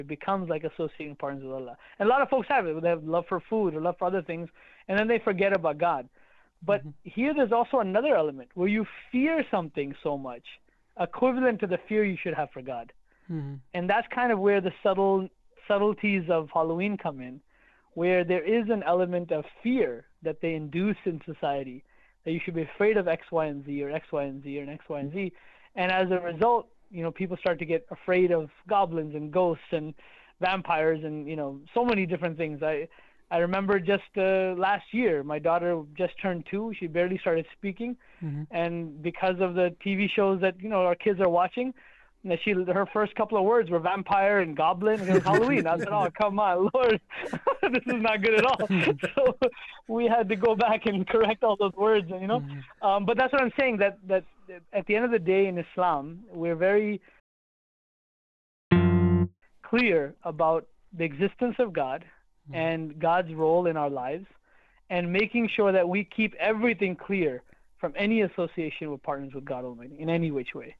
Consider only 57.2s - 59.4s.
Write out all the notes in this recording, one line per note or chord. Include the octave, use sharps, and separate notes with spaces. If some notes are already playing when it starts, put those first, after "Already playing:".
F#2 F3